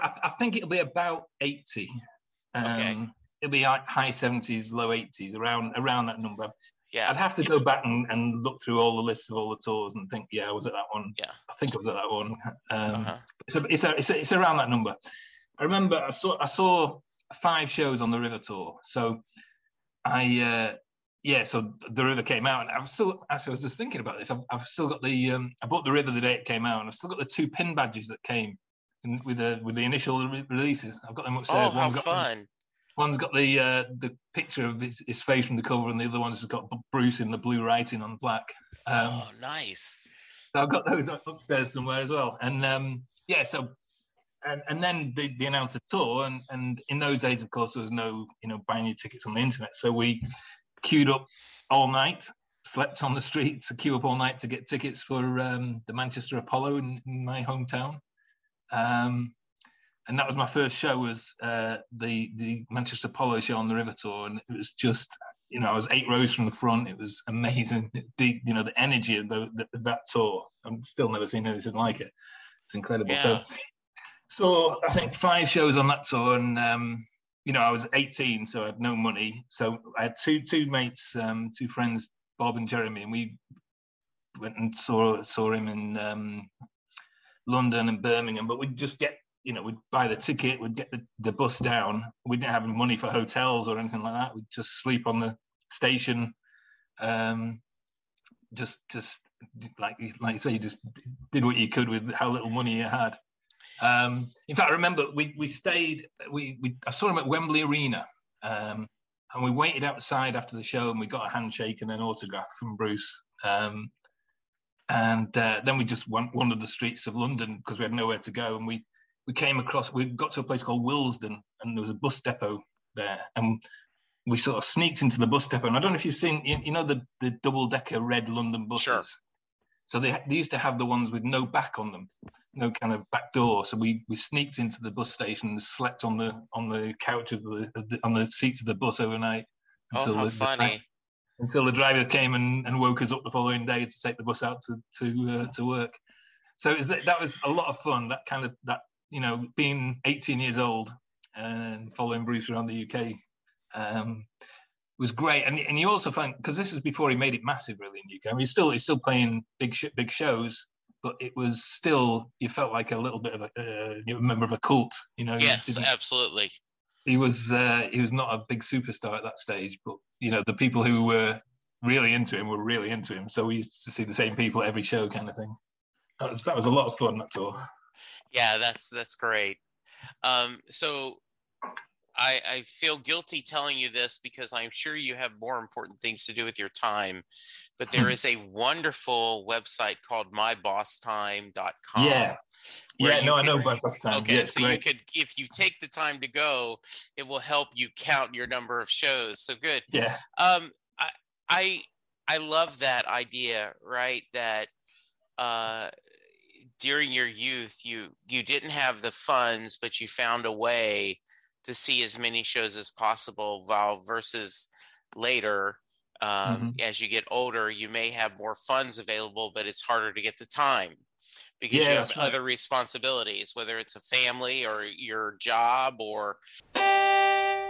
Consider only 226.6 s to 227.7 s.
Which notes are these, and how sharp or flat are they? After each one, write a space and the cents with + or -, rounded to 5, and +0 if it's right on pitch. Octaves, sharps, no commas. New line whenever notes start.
G4 +0 D#5 -30